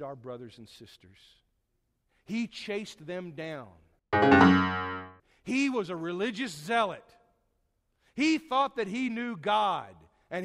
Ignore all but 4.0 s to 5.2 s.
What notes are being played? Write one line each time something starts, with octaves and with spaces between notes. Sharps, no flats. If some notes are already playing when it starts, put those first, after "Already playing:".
G#2
C#3
G2
F#2